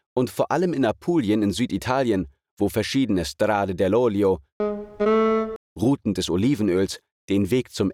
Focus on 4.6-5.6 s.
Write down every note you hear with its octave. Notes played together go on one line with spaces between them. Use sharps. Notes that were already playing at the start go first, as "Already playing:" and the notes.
Already playing: G#3
G#3
A3